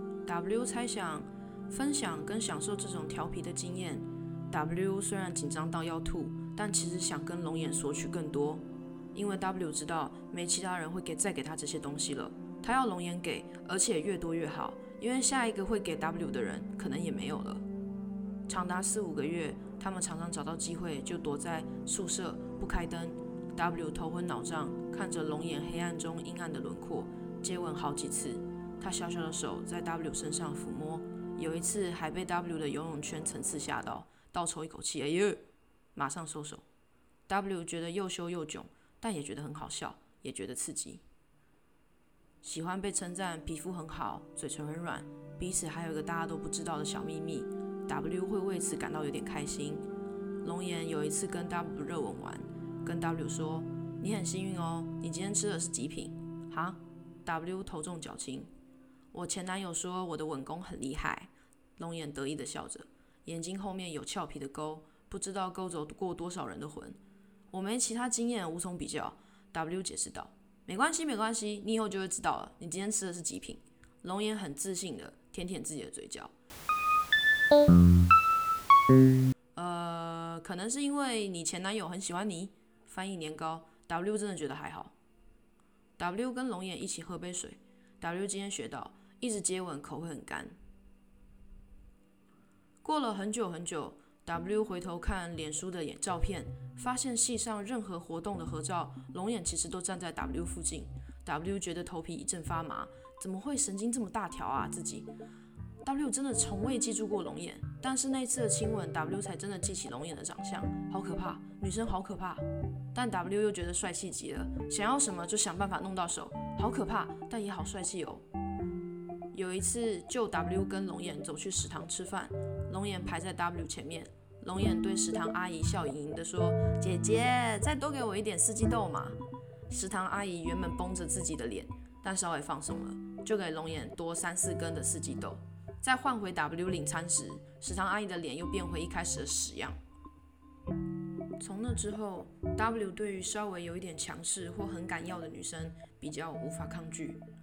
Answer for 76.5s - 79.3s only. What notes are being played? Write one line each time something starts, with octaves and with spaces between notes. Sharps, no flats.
D#6
A6
D4
F2
E6
C#6
C3